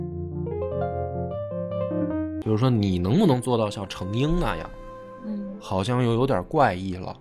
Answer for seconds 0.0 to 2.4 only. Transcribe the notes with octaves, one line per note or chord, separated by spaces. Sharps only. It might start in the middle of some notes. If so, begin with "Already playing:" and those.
Already playing: F2 D3 F3 F4
F2
D3 F3
A#4
F2 G#4
C5
C3 F3 D5
F5
F2
C3 F3
G#2 D5
F3 C5
G#2 D5
C5
F3 D#4
D4
F2 D#4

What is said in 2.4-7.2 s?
就是说，你能不能做到像程婴那样，嗯好像又有点怪异了。